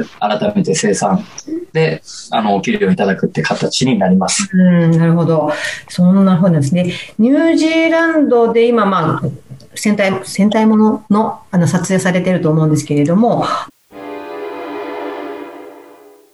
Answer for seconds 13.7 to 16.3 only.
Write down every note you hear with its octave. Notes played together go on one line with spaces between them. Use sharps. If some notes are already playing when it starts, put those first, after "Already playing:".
D4 E4 F4 G4 G#4 B4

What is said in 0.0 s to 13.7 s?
改めて生産で、あの、お給料いただくって形になります。うん、なるほど。そんなふうなんですね。ニュージーランドで今、まあ、戦隊、戦隊もののあの撮影されてると思うんですけれども、